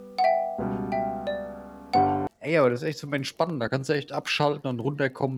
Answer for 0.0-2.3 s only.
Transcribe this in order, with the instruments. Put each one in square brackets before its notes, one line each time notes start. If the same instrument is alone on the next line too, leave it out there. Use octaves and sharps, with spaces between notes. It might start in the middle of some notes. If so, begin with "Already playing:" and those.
Already playing: [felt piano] G3 B3
[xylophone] F#5
E5 G5
[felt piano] C#2 B2 G3
[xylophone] E5 G5
D5
[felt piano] G1 G2 D3 G3 [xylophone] F#5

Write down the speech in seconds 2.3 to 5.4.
Ey, aber das ist echt so entspannend. Da kannst du echt abschalten und runterkommen.